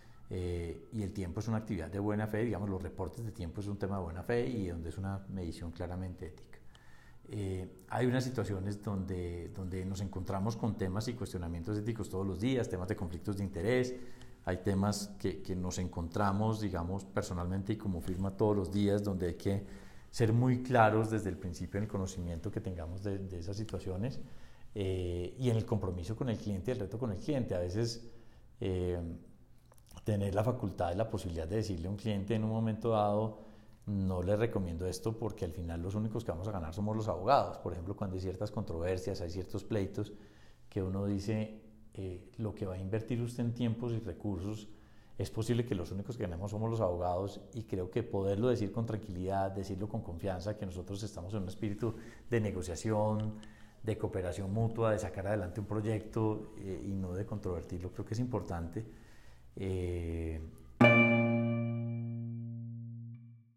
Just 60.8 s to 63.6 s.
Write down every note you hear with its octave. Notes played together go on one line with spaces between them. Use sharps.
A#2 D5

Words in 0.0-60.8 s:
Eh, y el tiempo es una actividad de buena fe, digamos, los reportes de tiempo es un tema de buena fe y donde es una medición claramente ética. Eh, hay unas situaciones donde, donde nos encontramos con temas y cuestionamientos éticos todos los días, temas de conflictos de interés, hay temas que, que, nos encontramos, digamos, personalmente y como firma todos los días, donde hay que ser muy claros desde el principio en el conocimiento que tengamos de, de esas situaciones eh, y en el compromiso con el cliente, el reto con el cliente. A veces eh, tener la facultad y la posibilidad de decirle a un cliente en un momento dado, no les recomiendo esto porque al final los únicos que vamos a ganar somos los abogados. Por ejemplo, cuando hay ciertas controversias, hay ciertos pleitos que uno dice, eh, lo que va a invertir usted en tiempos y recursos, es posible que los únicos que ganemos somos los abogados y creo que poderlo decir con tranquilidad, decirlo con confianza, que nosotros estamos en un espíritu de negociación, de cooperación mutua, de sacar adelante un proyecto eh, y no de controvertirlo, creo que es importante. Eh,